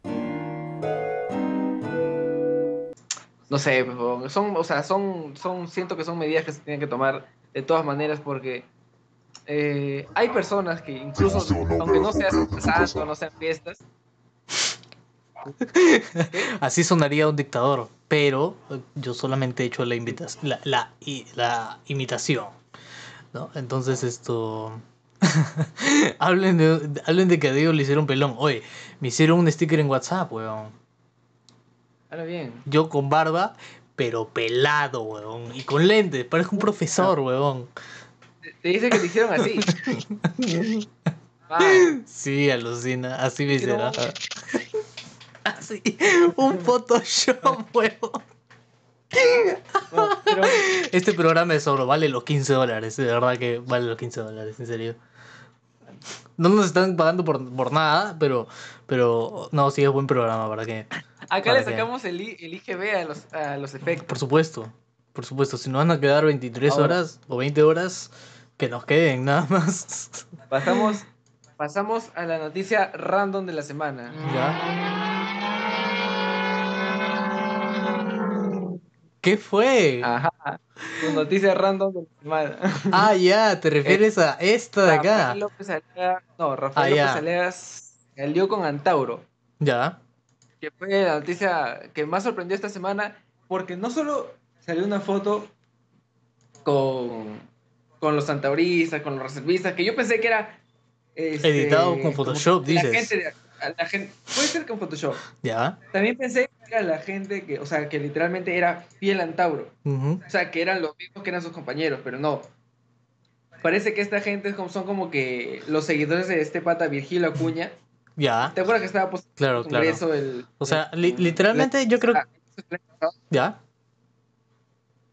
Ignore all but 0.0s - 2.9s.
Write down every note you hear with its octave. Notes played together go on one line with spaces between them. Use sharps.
D#3 A#3 C#4 D4 F4
A4 B4 C#5 D#5 F5 F#5
G3 B3 C4 D#4
D3 B3 D4 E4 B4